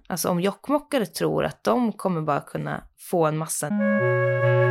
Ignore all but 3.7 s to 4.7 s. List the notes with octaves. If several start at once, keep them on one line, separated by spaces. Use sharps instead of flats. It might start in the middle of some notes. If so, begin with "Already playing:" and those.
Already playing: G#3
C#5
B2
B2